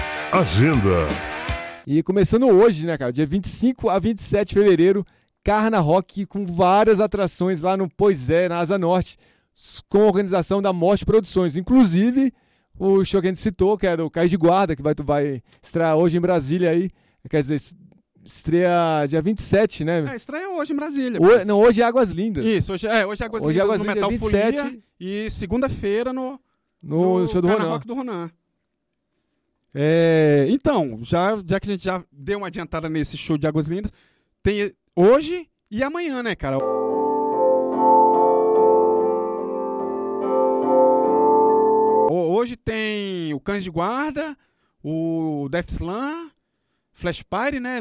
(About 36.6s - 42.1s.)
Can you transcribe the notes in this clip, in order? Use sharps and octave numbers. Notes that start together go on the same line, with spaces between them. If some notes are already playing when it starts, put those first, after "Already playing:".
Already playing: A2 A3 C4 G4
D3 G3 D4
C3 F3 C4
D3 A3 C4
D3 F3 A3
A2 G3 C4 A4
G3 C4 G4 D5
G3 C4 A4
A2 G3 F4
G3 C4 A4 D5
D3 F3 C4
A2 G3 D4
A3 F4 A4
A2 F3 D4 G4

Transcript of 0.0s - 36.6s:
Agenda. E começando hoje, né, cara? Dia 25 a 27 de fevereiro, Carna Rock com várias atrações lá no Pois é, na Asa Norte, com a organização da Morte Produções. Inclusive, o show que a gente citou, que é do Cais de Guarda, que vai, vai estrear hoje em Brasília aí. Quer dizer, es- estreia dia 27, né? É, estreia hoje em Brasília. Não, hoje é Águas Lindas. Isso, hoje é, hoje é Águas Hoje é Lindas Águas no Lindas, Metal 27. Folia e segunda-feira no, No, show do Ronan. Rock do Ronan. É, então, já, já que a gente já deu uma adiantada nesse show de Águas Lindas, tem hoje e amanhã, né, cara?